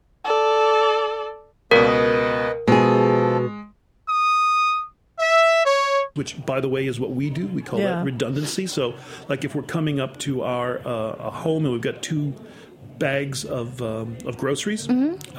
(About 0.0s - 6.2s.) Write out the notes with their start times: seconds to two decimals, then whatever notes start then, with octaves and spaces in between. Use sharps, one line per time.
0.24 A4 D5
1.71 C#2 B2 A#3 A#4 B4 D5
1.87 B4 D#5
2.68 B2 F3 G#3 G#4 A4
4.09 D#6
5.18 E5
5.66 C#5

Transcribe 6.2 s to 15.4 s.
Which, by the way, is what we do. We call Yeah. that redundancy. So, like if we're coming up to our uh, a home and we've got two bags of um, of groceries, Mm-hmm.